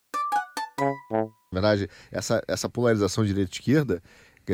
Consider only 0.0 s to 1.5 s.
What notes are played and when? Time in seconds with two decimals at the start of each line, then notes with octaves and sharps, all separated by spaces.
0.14 D5
0.32 G#5
0.36 F#5
0.57 A5
0.78 C#3 B5
1.11 A2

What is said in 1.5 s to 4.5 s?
verdade. Essa, essa polarização direita-esquerda, quer